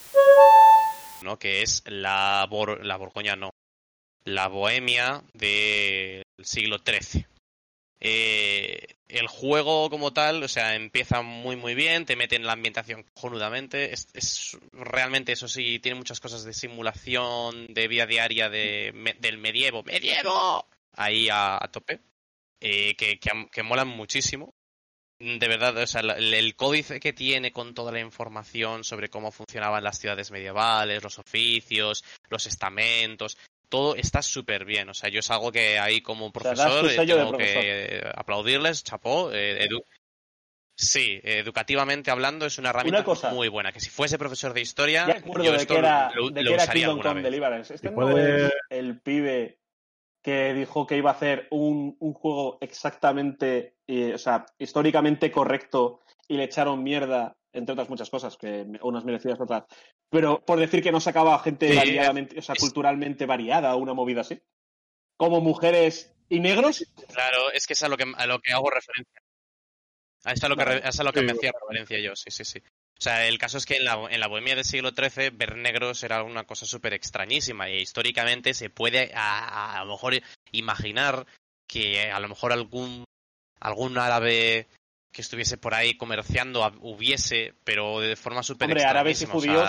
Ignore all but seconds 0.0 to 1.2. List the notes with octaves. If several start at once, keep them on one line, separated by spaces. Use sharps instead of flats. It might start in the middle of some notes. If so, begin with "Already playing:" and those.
C#5
C#5
A5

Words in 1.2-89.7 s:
¿no? Que es la, Bor- Borgoña, no, la Bohemia del siglo XIII. Eh, el juego como tal, o sea, empieza muy muy bien, te mete en la ambientación cojonudamente, es, realmente eso sí, tiene muchas cosas de simulación, de vida diaria de, del medievo, medievo, ahí a, tope, eh, que, que, que molan muchísimo. De verdad, o sea, el, el códice que tiene con toda la información sobre cómo funcionaban las ciudades medievales, los oficios, los estamentos, todo está súper bien. O sea, yo es algo que ahí como profesor eh, de tengo que aplaudirles, chapó. eh, edu- sí, educativamente hablando es una herramienta Una cosa. muy buena. Que si fuese profesor de historia, yo de esto que era, lo, de lo que era usaría Kingdom alguna vez. Este no puede- es el pibe que dijo que iba a hacer un, un juego exactamente, eh, o sea, históricamente correcto y le echaron mierda, entre otras muchas cosas, que unas merecidas otras. Pero por decir que no sacaba gente Sí, variadamente, o sea, es- culturalmente variada o una movida así. Como mujeres y negros. Claro, es que es a lo que, a lo que hago referencia. A eso es a lo que, a lo que Sí, me hacía referencia yo, sí, sí, sí. O sea, el caso es que en la, en la Bohemia del siglo XIII ver negros era una cosa súper extrañísima y históricamente se puede a, a- a lo mejor imaginar que a lo mejor algún, algún árabe que estuviese por ahí comerciando hubiese, pero de forma súper Hombre, árabes y o judíos